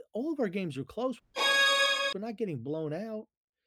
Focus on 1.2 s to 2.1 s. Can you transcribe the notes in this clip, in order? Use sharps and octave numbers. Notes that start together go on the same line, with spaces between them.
C#5 D#6 G#6